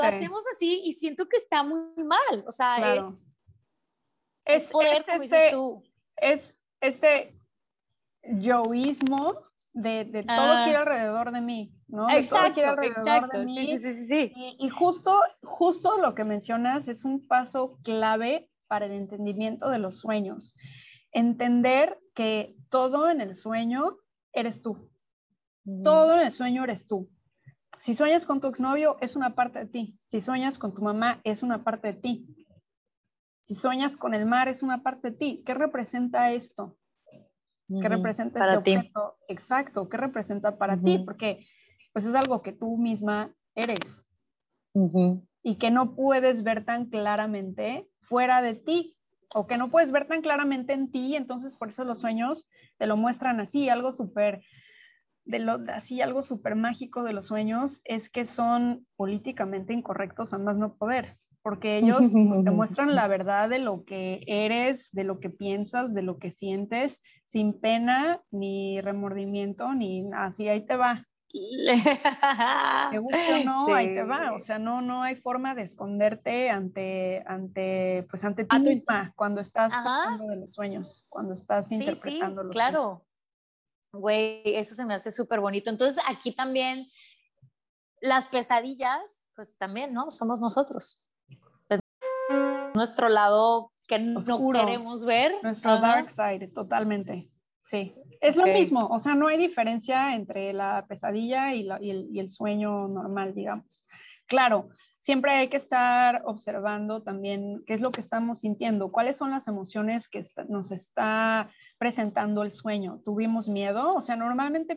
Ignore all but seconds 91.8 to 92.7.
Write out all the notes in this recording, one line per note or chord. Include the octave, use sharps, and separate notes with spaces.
C5
C#4